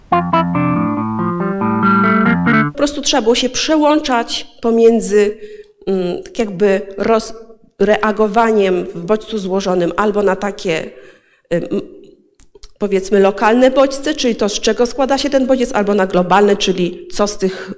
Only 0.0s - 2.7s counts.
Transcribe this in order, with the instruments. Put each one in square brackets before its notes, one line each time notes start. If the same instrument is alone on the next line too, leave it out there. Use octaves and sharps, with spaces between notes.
[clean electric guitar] F2 F4
F2 E4
C3 D4
A2
A2
F3
G3
A2
G3
A3
F2 A#3
D3 A#3
A3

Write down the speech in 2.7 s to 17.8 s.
prostu trzeba było się przełączać pomiędzy tak jakby roz, reagowaniem w bodźcu złożonym albo na takie powiedzmy lokalne bodźce, czyli to z czego składa się ten bodziec, albo na globalne, czyli co z tych